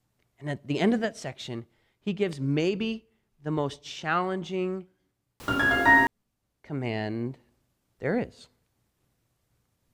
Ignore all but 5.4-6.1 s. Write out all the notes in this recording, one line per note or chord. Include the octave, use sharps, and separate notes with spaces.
F6
G#6
F5 F6
A#5 A#6